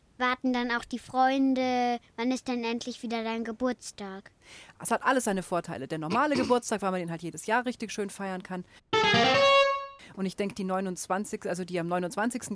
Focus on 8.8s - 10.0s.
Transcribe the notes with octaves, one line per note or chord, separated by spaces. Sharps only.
A4
G#4
A#3
C4
C#5